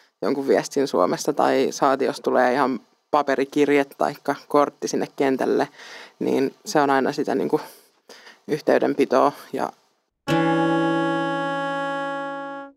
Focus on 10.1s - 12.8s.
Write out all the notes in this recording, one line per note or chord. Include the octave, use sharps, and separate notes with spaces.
E3 C#4 D4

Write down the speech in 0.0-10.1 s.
jonkun viestin Suomesta tai saati, jos tulee ihan paperikirje tai kortti sinne kentälle, niin se on aina sitä niin kuin yhteydenpitoa ja